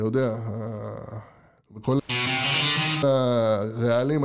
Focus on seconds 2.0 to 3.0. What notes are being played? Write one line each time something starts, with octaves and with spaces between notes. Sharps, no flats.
B2
C3
C#3
D#3
D3
D#3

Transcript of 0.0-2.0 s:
יודע, בכל